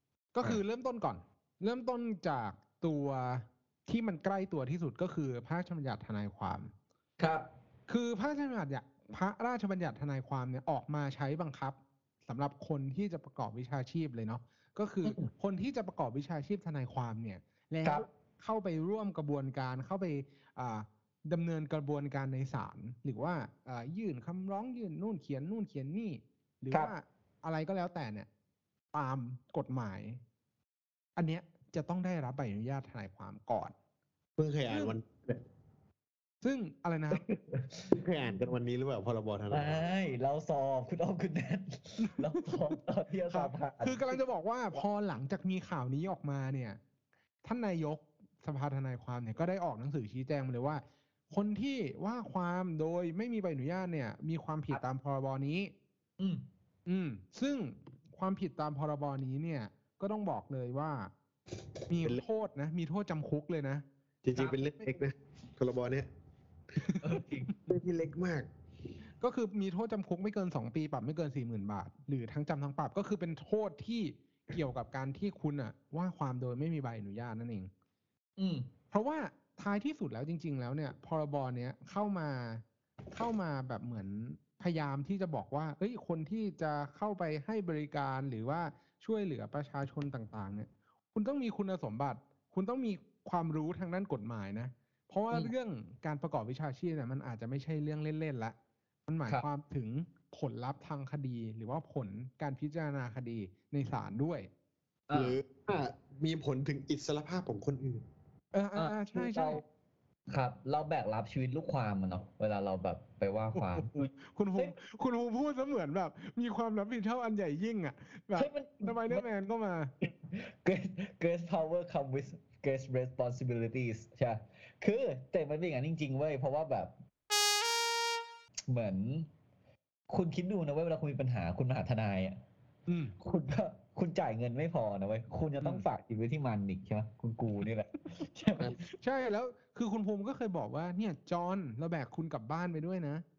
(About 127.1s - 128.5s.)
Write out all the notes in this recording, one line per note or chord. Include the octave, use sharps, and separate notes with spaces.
G#4
A#4